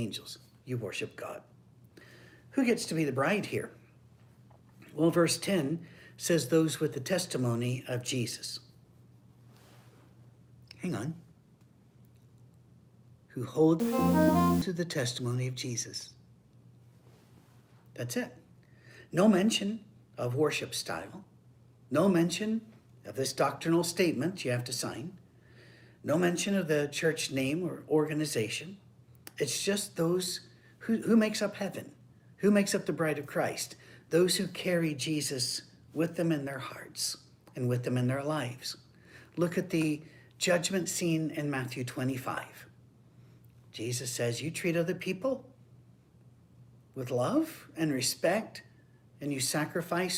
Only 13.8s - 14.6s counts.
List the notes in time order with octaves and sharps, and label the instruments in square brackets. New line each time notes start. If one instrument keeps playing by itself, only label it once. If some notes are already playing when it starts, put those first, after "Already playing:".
Already playing: [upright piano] A#3
[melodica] C4
[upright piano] F2
[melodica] D#4
[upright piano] F2
[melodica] F4